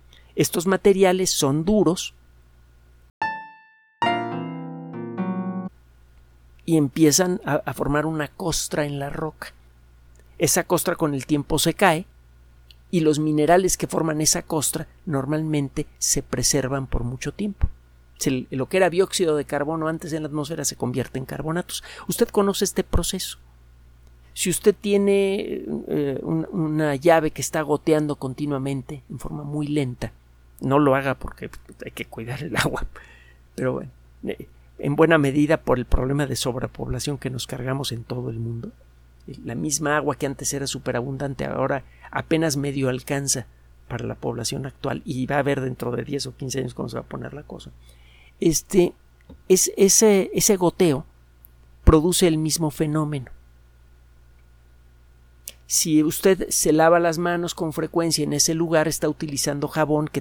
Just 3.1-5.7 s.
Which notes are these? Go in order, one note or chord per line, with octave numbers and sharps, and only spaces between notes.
A5
A#2 D4 E4 F5 A#5
E3 C4
A#2
F#3 G3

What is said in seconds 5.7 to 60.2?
y empiezan a, a, formar una costra en la roca. Esa costra con el tiempo se cae y los minerales que forman esa costra normalmente se preservan por mucho tiempo. Lo que era dióxido de carbono antes en la atmósfera se convierte en carbonatos. Usted conoce este proceso. Si usted tiene eh, una llave que está goteando continuamente en forma muy lenta, no lo haga porque hay que cuidar el agua. Pero bueno, eh, en buena medida por el problema de sobrepoblación que nos cargamos en todo el mundo. La misma agua que antes era superabundante ahora apenas medio alcanza para la población actual y va a haber dentro de 10 o 15 años cómo se va a poner la cosa. Este, es, ese, ese goteo produce el mismo fenómeno. Si usted se lava las manos con frecuencia en ese lugar, está utilizando jabón que